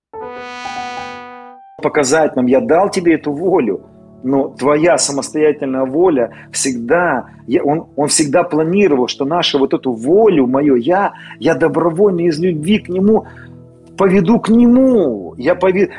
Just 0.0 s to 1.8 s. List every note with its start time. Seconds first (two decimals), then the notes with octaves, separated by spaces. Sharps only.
0.13 A4
0.21 B3 B4
0.36 B4
0.65 G5
0.76 F#5
0.97 G5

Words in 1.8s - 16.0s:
показать нам, я дал тебе эту волю, но твоя самостоятельная воля всегда, я, он, он всегда планировал, что нашу вот эту волю, мою я, я добровольно из любви к нему поведу к нему, я, поведу,